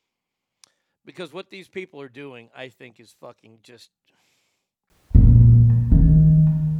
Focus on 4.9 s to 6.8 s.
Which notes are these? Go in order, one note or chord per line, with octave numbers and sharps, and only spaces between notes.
A#2
D#3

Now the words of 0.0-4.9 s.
Because what these people are doing, I think, is fucking just.